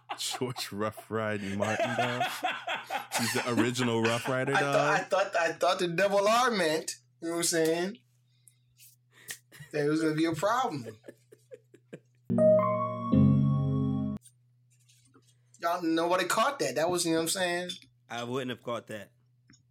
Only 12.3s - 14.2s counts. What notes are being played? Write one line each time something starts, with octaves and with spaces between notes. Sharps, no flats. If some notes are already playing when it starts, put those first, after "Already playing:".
Already playing: A#2 F#3 A#3
D#5
C6
C#6
F#2 C#3 G#3 C4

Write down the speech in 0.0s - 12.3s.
george rough riding martin dog he's the original rough rider I dog thought I thought I thought the double R meant, you know what I'm saying? That it was gonna be a problem.